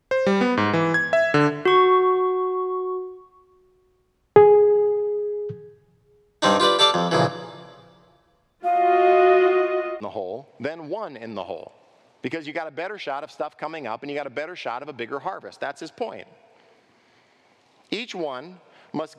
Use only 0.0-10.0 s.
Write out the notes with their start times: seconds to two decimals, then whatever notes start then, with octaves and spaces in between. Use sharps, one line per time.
0.11 C5
0.26 G3
0.41 B3
0.57 G#2
0.73 E3
0.94 G#6
1.13 E5
1.34 D3
1.65 F#4 C#6
4.36 G#4
6.42 G2 G3 C4 D4 D#4
6.60 F4 G4 B4 D5
6.79 G4 A4 D5 F5 A5 D6
6.94 F2
7.11 A#1 C#3 E3
8.64 F4 F#4 D#5 F5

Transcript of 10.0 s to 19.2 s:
the hole than one in the hole because you got a better shot of stuff coming up and you got a better shot of a bigger harvest. That's his point. Each one must